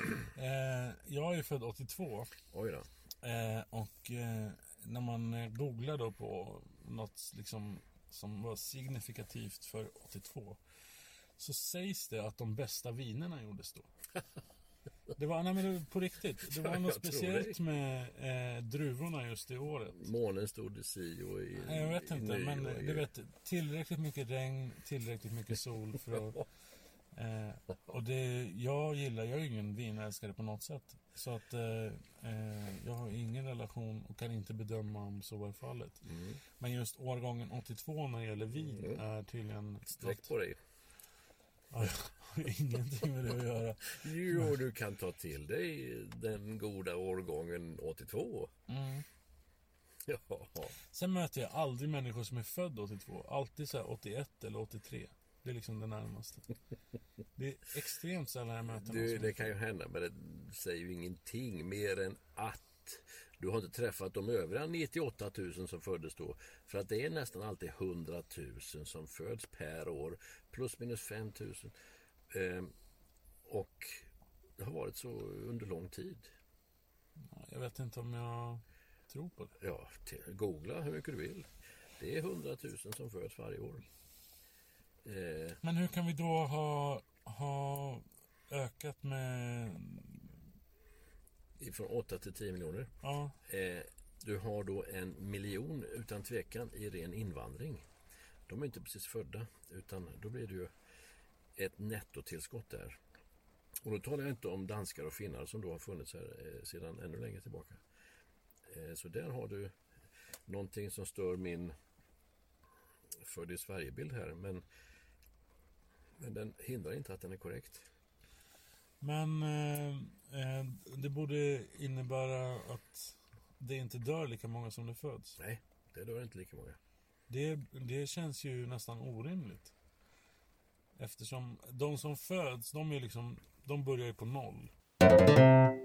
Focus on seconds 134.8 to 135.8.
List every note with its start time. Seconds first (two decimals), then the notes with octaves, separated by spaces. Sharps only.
135.01 F#2
135.10 F2
135.18 F#2
135.27 D3
135.36 C3